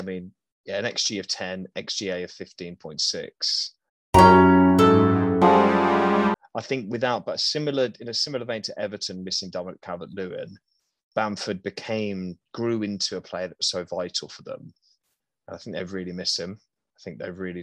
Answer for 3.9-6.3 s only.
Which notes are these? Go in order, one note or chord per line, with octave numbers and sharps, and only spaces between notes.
F#2 C#4 E4 F#4 G4 A#5
G#2 A4
F3 G3 G#3 G#4 F#5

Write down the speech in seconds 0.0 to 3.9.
mean, yeah, an XG of 10, XGA of 15.6.